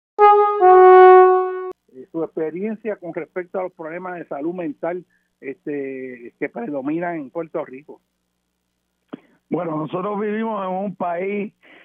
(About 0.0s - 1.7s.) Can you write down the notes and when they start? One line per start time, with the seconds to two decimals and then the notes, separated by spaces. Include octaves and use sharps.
0.19 G#4
0.62 F#4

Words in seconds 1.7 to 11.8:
eh, su experiencia con respecto a los problemas de salud mental este que predominan en Puerto Rico. Bueno, nosotros vivimos en un país